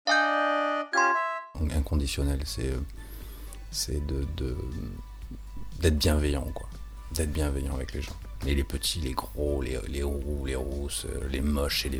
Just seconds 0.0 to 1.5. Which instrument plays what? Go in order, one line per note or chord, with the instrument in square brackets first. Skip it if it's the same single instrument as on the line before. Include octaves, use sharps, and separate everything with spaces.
[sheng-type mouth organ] D4 D5 D#5 [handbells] F5 G#5 G6
[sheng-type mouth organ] C#4 F4 G4 [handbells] C6 G#6
[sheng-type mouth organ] E5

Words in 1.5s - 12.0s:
inconditionnelle. C'est, d'être bienveillant, quoi. D'être bienveillant avec les gens. Et les petits, les gros, les, les roux, les rousses, euh, les moches et les